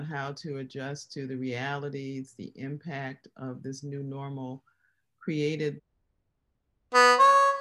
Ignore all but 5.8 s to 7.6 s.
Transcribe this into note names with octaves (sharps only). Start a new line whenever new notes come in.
B3
C#5